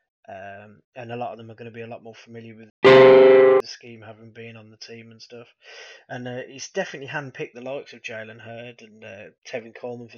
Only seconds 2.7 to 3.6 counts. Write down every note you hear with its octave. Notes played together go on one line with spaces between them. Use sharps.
G4 G#4 C5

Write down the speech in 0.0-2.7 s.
Um, and a lot of them are going to be a lot more familiar with